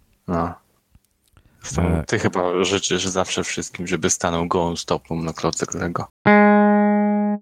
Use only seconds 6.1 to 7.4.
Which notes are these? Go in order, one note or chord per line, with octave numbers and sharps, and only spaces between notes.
G#3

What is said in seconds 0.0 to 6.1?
No. E, ty chyba życzysz zawsze wszystkim, żeby stanął gołą stopą na klocek Lego.